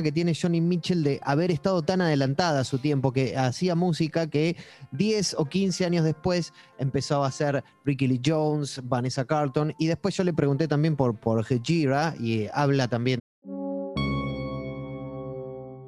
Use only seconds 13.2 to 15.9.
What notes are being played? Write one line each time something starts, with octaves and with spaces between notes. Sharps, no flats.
G3 C#4
C#2 C3 C#6